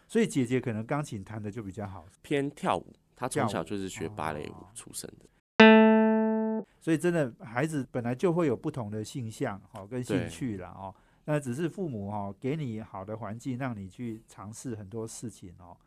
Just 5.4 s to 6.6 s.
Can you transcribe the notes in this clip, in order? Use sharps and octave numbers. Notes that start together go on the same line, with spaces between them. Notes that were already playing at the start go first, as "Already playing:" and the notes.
A3